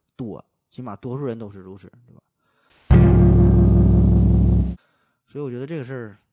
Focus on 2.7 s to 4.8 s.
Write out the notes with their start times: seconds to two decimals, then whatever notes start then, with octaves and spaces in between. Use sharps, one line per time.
2.91 C2 G#2 F3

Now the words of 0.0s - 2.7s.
多，起码多数人都是如此，对吧？